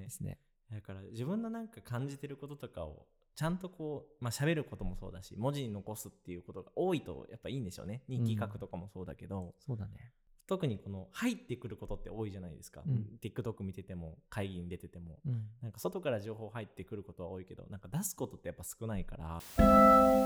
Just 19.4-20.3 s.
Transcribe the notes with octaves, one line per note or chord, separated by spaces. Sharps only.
G#3 C4 E5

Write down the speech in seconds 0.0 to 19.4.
ですね。だから自分のなんか感じてることとかをちゃんとこうまあ喋ることもそうだし文字に残すっていうことが多いとやっぱいいんでしょうね。日記書くとかもそうだけど、そうだね。特にこの入ってくることって多いじゃないですか、うん。TikTok 見てても会議に出てても。うん。なんか外から情報入ってくることは多いけどなんか出すことってやっぱ少ないから。